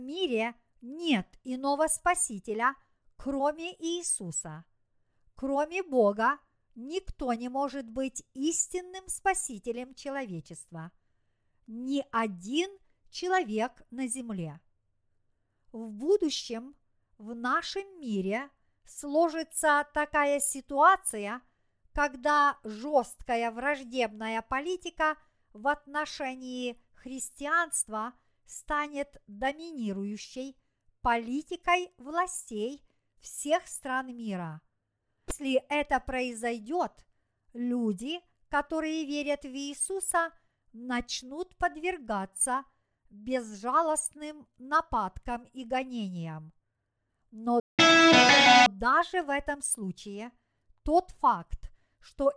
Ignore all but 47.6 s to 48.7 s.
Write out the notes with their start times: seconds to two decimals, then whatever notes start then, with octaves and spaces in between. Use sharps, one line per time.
47.80 E4
48.13 B3
48.29 C#4
48.46 B3